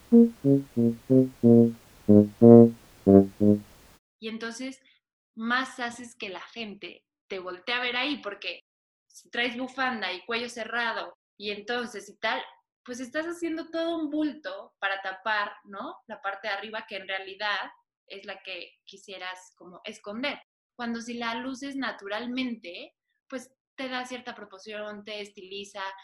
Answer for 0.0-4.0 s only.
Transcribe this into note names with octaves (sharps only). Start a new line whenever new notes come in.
A#3
C#3
A#2
C3
A#2
G#2
A#2
G2
G#2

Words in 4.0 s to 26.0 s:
Y entonces más haces que la gente te voltee a ver ahí, porque si traes bufanda y cuello cerrado y entonces y tal, pues estás haciendo todo un bulto para tapar, ¿no? La parte de arriba que en realidad es la que quisieras como esconder. Cuando si la luces naturalmente, pues te da cierta proporción, te estiliza,